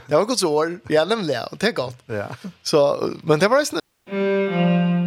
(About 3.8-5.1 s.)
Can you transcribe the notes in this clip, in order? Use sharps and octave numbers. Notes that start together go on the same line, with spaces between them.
G3
F3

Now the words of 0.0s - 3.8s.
Det var godt år. Ja, nemlig. Og Det er godt. Ja. Så men det var